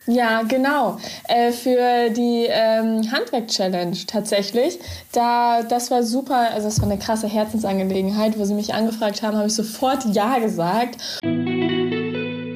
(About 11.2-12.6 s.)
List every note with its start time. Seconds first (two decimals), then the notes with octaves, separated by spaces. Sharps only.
11.23 A2 E3 B3 E4
11.47 F#4
11.62 E4
11.69 F#4
11.92 A4
12.15 B4